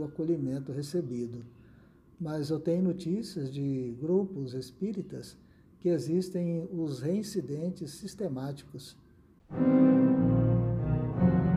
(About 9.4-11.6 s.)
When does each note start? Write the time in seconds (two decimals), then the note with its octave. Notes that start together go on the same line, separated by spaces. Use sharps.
9.52 B2 D#3 E3 G3 B3 C4
10.15 A#1 D#3 F3
10.77 B1 D#3
11.15 F1 D#2 C3 F3 F#3